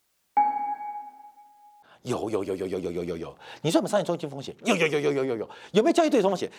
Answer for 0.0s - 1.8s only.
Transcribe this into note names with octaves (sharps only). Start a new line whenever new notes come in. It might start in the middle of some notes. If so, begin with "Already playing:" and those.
G#5